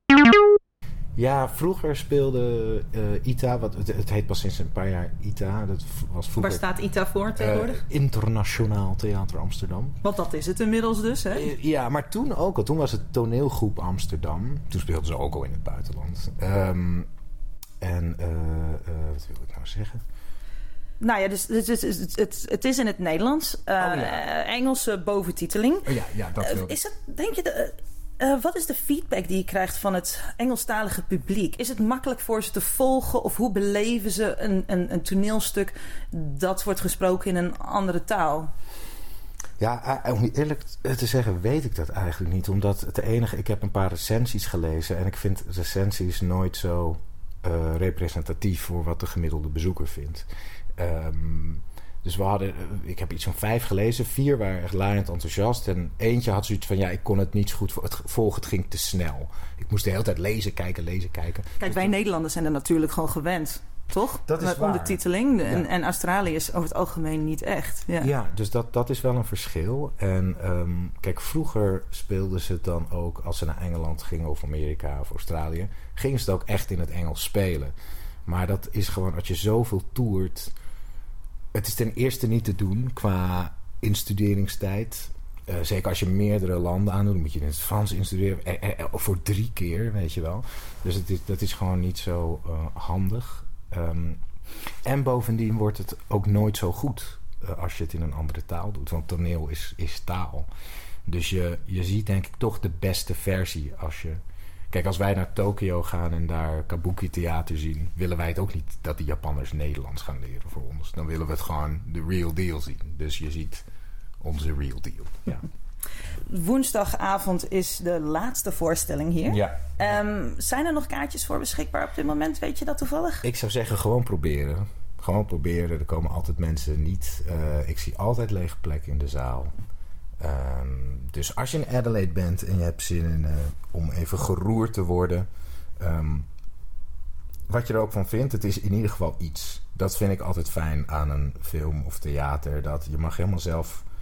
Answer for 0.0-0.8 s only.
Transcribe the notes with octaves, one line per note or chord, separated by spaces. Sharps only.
C#4
D4
A#3
G#4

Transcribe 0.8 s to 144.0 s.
ja, vroeger speelde uh, ITA, wat, het, het, heet pas sinds een paar jaar ITA. Dat was vroeger, Waar staat ITA voor tegenwoordig? Uh, Internationaal Theater Amsterdam. Want dat is het inmiddels dus, hè? Uh, ja, maar toen ook al. Toen was het toneelgroep Amsterdam. Toen speelden ze ook al in het buitenland. Um, en wat wil ik nou zeggen? Nou ja, dus het, het, het, het is in het Nederlands. Oh, ja. Engelse boventiteling. Oh, ja, ja, dat wil Is het, denk je... De, uh, wat is de feedback die je krijgt van het Engelstalige publiek? Is het makkelijk voor ze te volgen of hoe beleven ze een, een, een toneelstuk dat wordt gesproken in een andere taal? Ja, om eerlijk te zeggen weet ik dat eigenlijk niet. Omdat het enige... Ik heb een paar recensies gelezen en ik vind recensies nooit zo uh, representatief voor wat de gemiddelde bezoeker vindt. Um, dus we hadden, ik heb iets van vijf gelezen. Vier waren echt laaiend enthousiast. En eentje had zoiets van, ja, ik kon het niet zo goed het volgen. Het ging te snel. Ik moest de hele tijd lezen, kijken, lezen, kijken. Kijk, wij Nederlanders zijn er natuurlijk gewoon gewend. Toch? Dat is Met waar. ondertiteling. Ja. En, en Australië is over het algemeen niet echt. Ja, ja dus dat, dat is wel een verschil. En um, kijk, vroeger speelden ze het dan ook... als ze naar Engeland gingen of Amerika of Australië... gingen ze het ook echt in het Engels spelen. Maar dat is gewoon, als je zoveel toert... Het is ten eerste niet te doen qua instuderingstijd. Uh, zeker als je meerdere landen aandoet, moet je in het Frans instuderen. Eh, eh, voor drie keer, weet je wel. Dus het is, dat is gewoon niet zo handig. Um, en bovendien wordt het ook nooit zo goed als je het in een andere taal doet. Want toneel is, is taal. Dus je, je ziet denk ik toch de beste versie als je Kijk, als wij naar Tokio gaan en daar kabuki theater zien, willen wij het ook niet dat die Japanners Nederlands gaan leren voor ons. Dan willen we het gewoon de real deal zien. Dus je ziet onze real deal. Ja. Woensdagavond is de laatste voorstelling hier. Ja. Ehm, zijn er nog kaartjes voor beschikbaar op dit moment? Weet je dat toevallig? Ik zou zeggen, gewoon proberen. Gewoon proberen. Er komen altijd mensen niet. Uh, ik zie altijd lege plekken in de zaal. Um, dus als je in Adelaide bent en je hebt zin in, uh, om even geroerd te worden. Um, wat je er ook van vindt, het is in ieder geval iets. Dat vind ik altijd fijn aan een film of theater. Dat je mag helemaal zelf